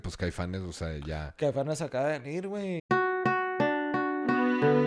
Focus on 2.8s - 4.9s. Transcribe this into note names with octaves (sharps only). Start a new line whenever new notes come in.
F#4
F#4
D4
F#4
B3 F#4
D3